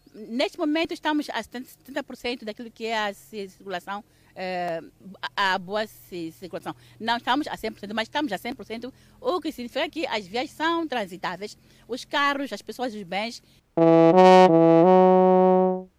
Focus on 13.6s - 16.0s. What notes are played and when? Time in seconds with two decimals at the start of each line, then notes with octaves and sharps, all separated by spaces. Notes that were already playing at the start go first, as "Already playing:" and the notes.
13.78 E3
14.13 F#3
14.49 E3
14.84 F#3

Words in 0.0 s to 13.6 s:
Neste momento estamos a 70% daquilo que é a circulação, eh, a boa circulação. Não estamos a 100%, mas estamos a 100%, o que significa que as vias são transitáveis, os carros, as pessoas, os bens,